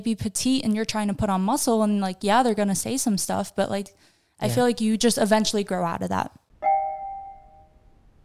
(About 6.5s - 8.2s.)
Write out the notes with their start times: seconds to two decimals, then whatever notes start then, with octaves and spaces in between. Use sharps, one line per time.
6.62 D#5 F#5 G5